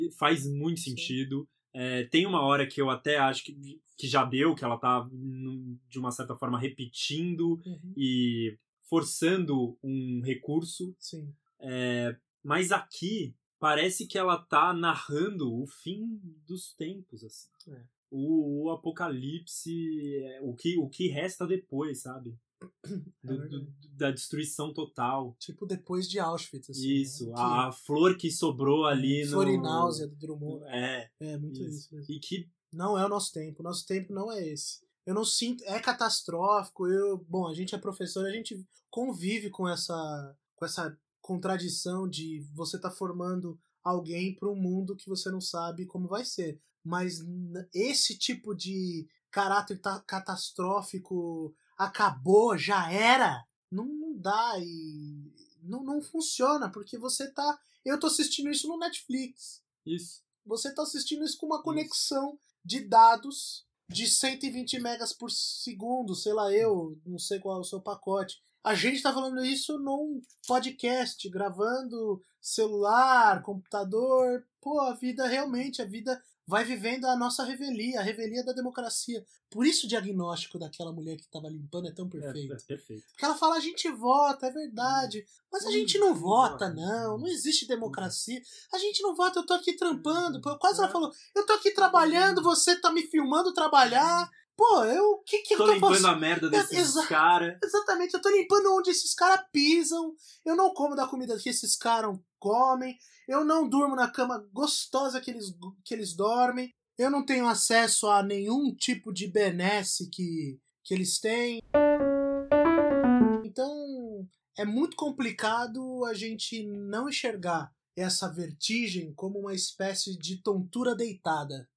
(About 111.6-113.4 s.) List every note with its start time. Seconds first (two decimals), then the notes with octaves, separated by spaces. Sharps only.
111.74 D4
112.00 C#4
112.52 D4
112.65 E4
112.78 D4
112.90 C#4
113.04 B3
113.21 A3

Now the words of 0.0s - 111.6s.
faz muito sentido. É, tem uma hora que eu até acho que, que já deu, que ela tá, de uma certa forma, repetindo Uhum, e forçando um recurso. Sim. É, mas aqui parece que ela tá narrando o fim dos tempos, assim. É. O, o apocalipse, é, o que, o que resta depois, sabe? É Do- do- da destruição total. Tipo depois de Auschwitz. Assim, Isso, né? a, a flor que sobrou ali no. Florináusea do Drummond. É, É, muito isso. isso. mesmo. e que. Não é o nosso tempo. Nosso tempo não é esse. Eu não sinto. É catastrófico. Eu, bom, a gente é professor, a gente convive com essa, com essa contradição de você tá formando alguém para um mundo que você não sabe como vai ser. Mas esse tipo de caráter ta- catastrófico acabou, já era, não, não dá e não, não funciona, porque você tá. Eu tô assistindo isso no Netflix. Isso. Você está assistindo isso com uma conexão de dados de 120 megas por segundo, sei lá eu, não sei qual é o seu pacote. A gente tá falando isso num podcast, gravando celular, computador. Pô, a vida realmente, a vida vai vivendo a nossa revelia, a revelia da democracia. Por isso o diagnóstico daquela mulher que estava limpando é tão perfeito. É, é perfeito. Porque ela fala, a gente vota, é verdade. Mas a gente não vota, não. Não existe democracia. A gente não vota, eu tô aqui trampando. Pô, quase ela falou, eu tô aqui trabalhando, você tá me filmando trabalhar. Pô, eu. O que, que tô eu tô limpando fazendo? a merda desses Exa- caras. Exatamente, eu tô limpando onde esses caras pisam. Eu não como da comida que esses caras comem. Eu não durmo na cama gostosa que eles, que eles dormem. Eu não tenho acesso a nenhum tipo de benesse que, que eles têm.